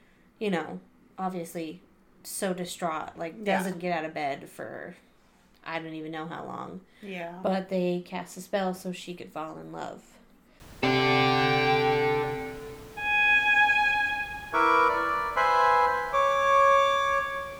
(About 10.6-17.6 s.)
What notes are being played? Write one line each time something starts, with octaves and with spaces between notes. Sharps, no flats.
C3 A4 D5 G5
G#5
E4 A#4 B4 E5 C#6 D6
D5
B4 C5 E5 G#5 B5 C6
C#5 D6